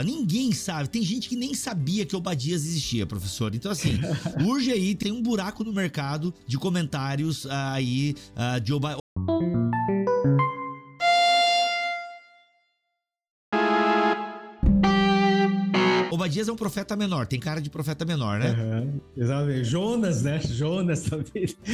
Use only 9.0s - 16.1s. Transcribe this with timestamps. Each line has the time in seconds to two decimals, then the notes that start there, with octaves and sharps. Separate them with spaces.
9.16 F#2
9.28 E4
9.40 F3
9.54 A#2
9.73 A5
9.88 G3
10.07 B4
10.24 C#3
10.39 C6
11.02 F5
13.53 G#3 A3 E4 F4 G#4
14.63 F3 G3
14.84 G4
15.75 B2 F#3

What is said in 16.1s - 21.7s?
Obadias é um profeta menor, tem cara de profeta menor, né? Uhum. Exatamente. Jonas, né? Jonas também.